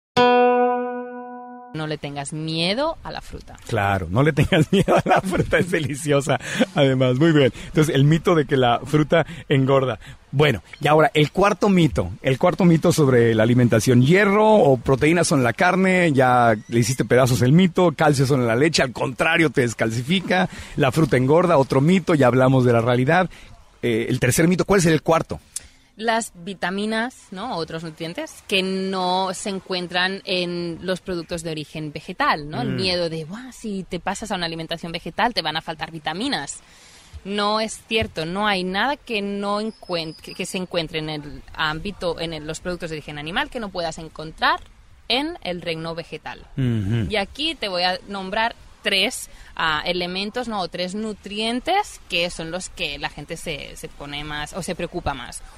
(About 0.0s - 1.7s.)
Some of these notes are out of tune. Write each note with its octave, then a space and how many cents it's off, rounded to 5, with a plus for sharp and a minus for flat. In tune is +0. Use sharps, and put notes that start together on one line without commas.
B3 -5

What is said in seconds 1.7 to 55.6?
No le tengas miedo a la fruta. Claro, no le tengas miedo a la fruta, es deliciosa. Además. Muy bien. Entonces, el mito de que la fruta engorda. Bueno, y ahora, el cuarto mito. El cuarto mito sobre la alimentación. Hierro o proteínas son la carne, ya le hiciste pedazos el mito. Calcio son la leche, al contrario, te descalcifica. La fruta engorda, otro mito, ya hablamos de la realidad. Eh, el tercer mito, ¿cuál es el cuarto? Las vitaminas, ¿no? Otros nutrientes que no se encuentran en los productos de origen vegetal, ¿no? El Mm. miedo de, "Buah, si te pasas a una alimentación vegetal te van a faltar vitaminas. No es cierto, no hay nada que no que- se encuentre en el ámbito en el- los productos de origen animal que no puedas encontrar en el reino vegetal. Y aquí te voy a nombrar tres ah, elementos, no, o tres nutrientes que son los que la gente se, se pone más o se preocupa más.